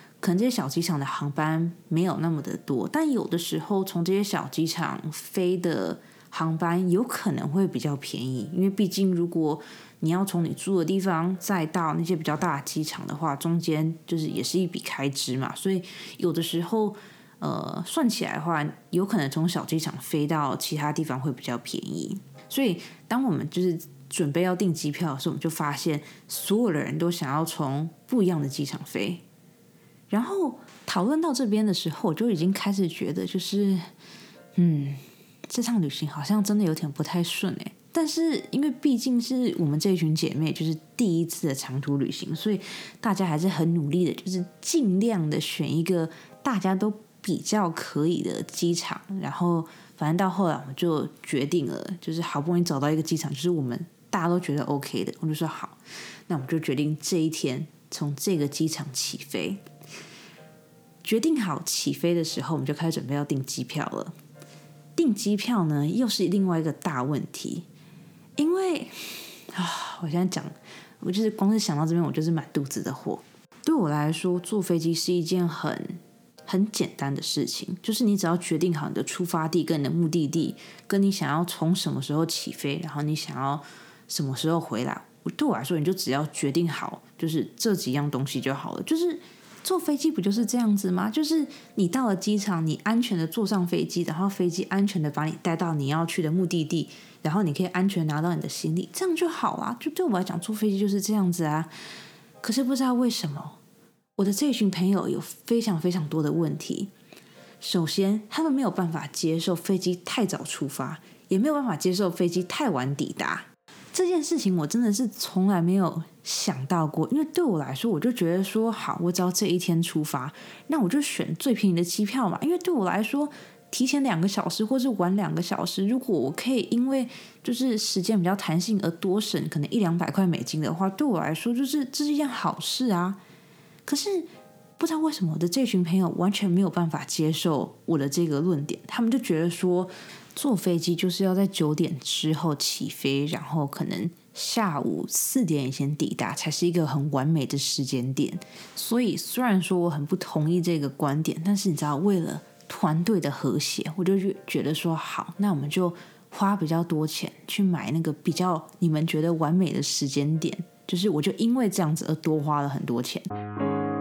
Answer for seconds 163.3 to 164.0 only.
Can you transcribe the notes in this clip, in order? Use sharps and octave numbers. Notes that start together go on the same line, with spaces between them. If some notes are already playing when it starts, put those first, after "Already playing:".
Already playing: G#2
D#3 G#3 C#4